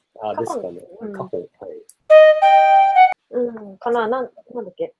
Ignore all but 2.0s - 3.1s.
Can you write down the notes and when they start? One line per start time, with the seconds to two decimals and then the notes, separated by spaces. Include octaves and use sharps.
2.10 D#5
2.42 G5
2.95 F#5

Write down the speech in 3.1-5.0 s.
うん、かな？なん、なんだっけ？